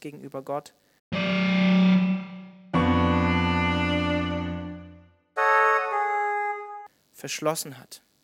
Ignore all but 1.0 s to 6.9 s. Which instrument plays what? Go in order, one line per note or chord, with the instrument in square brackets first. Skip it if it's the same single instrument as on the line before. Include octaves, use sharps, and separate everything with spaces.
[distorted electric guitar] F#3 D5
[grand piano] F2 B3 C#6 [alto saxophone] D4
[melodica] A4 C#5 D#5 F#5
G#4